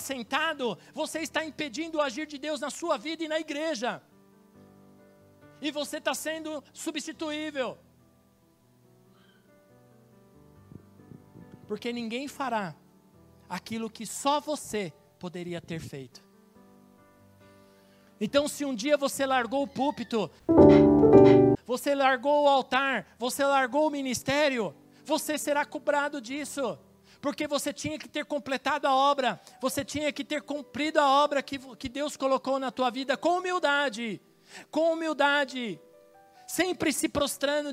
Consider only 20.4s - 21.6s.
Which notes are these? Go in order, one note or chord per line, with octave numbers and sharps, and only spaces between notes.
E4
D2 D4 G4
D3
A4
B2 D4 G4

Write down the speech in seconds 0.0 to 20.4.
sentado, você está impedindo o agir de Deus na sua vida e na igreja. E você está sendo substituível. Porque ninguém fará aquilo que só você poderia ter feito. Então, se um dia você largou o púlpito,